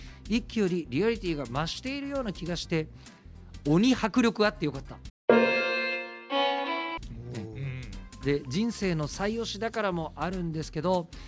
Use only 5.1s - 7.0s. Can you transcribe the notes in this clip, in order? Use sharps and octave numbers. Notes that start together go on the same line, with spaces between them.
A#3 F4 C5
B3 C#4
E4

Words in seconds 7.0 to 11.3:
うん。で人生の最推しだからもあるんですけど